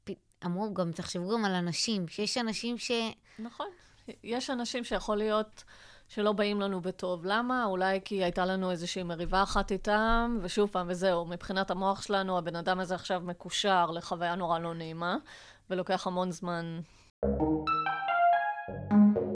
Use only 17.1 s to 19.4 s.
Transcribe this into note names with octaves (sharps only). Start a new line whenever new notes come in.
C#2
D#3
E6
G5
F5
G#5
G1
G#3
F#2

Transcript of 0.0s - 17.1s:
אמרו גם, תחשבו גם על אנשים, שיש אנשים ש... נכון. יש אנשים שיכול להיות שלא באים לנו בטוב. למה? אולי כי הייתה לנו איזושהי מריבה אחת איתם, ושוב פעם, וזהו, מבחינת המוח שלנו, הבן אדם הזה עכשיו מקושר לחוויה נורא לא נעימה, ולוקח המון זמן